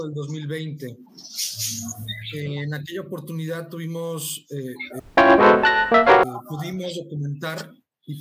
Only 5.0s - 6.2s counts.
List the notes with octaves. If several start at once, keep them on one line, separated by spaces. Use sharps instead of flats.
C#4 E4 F4 C#5 G5
G#3 B3 F#4 A4 B4 C5
A5 F#6 A#6
A#3 E5
F#4 G4 A#4 B4 C#5 F5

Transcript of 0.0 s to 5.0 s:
del 2020. en aquella oportunidad tuvimos, eh, eh,